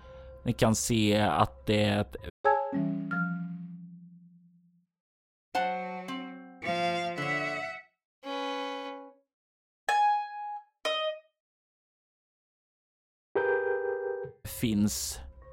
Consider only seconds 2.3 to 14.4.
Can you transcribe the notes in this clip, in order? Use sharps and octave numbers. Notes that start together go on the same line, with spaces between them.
G#4 C#5 G#5 A5 E6 G#6
E3 G3 C#4
F3 F6
F#3 C5 F#5 A5
C4
F3 F5
D3 C#5 E5 F#5
C#4 B4
G#5
D#5
G4 G#4 A#4 B4 G5 G6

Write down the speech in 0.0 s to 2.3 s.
Ni kan se att det